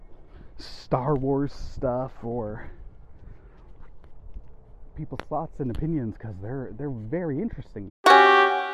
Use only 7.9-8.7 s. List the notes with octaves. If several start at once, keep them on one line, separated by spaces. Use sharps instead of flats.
C#4 F#4 G4